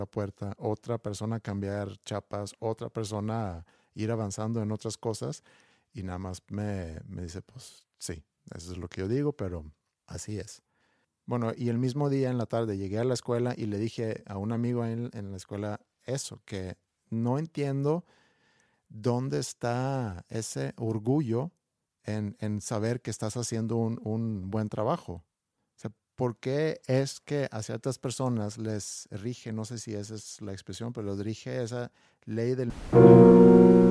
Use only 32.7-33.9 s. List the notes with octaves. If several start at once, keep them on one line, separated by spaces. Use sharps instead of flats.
B2 F#3 A#3 F4 A#4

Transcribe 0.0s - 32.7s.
la puerta, otra persona cambiar chapas, otra persona ir avanzando en otras cosas. Y nada más me, me dice, pues sí, eso es lo que yo digo, pero así es. Bueno, y el mismo día en la tarde llegué a la escuela y le dije a un amigo en, en la escuela eso, que no entiendo dónde está ese orgullo en, en saber que estás haciendo un, un, buen trabajo. ¿Por qué es que a ciertas personas les rige, no sé si esa es la expresión, pero les rige esa ley del